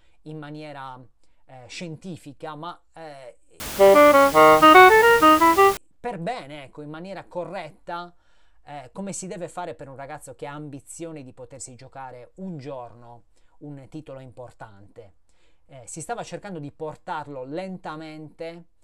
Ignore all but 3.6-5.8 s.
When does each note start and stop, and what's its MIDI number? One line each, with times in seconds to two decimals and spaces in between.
3.80 3.92 55
3.95 4.12 62
4.13 4.26 61
4.34 4.55 51
4.62 4.73 63
4.75 4.86 66
4.90 4.98 69
5.02 5.16 70
5.22 5.35 63
5.40 5.51 64
5.57 5.68 67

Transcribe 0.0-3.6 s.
in maniera eh, scientifica, ma eh,